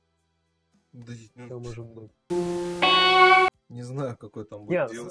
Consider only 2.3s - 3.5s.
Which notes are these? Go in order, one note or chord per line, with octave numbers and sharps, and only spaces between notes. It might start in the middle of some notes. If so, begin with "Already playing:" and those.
Already playing: F3
F#4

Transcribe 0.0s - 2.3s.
Да, ну, Что может быть.